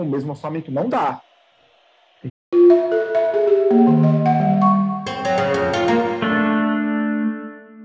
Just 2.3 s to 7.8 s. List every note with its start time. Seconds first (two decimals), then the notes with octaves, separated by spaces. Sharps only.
2.53 F4
2.70 E5
2.92 A4
3.15 E5
3.34 G#4
3.47 G4
3.71 A#3
3.87 D#3
4.03 D#5
4.26 F#5
4.40 G3
4.62 C#6
5.07 C4
5.25 F#3
5.38 C#3
5.54 F2
5.73 F4
5.88 A#3
6.22 A3 D4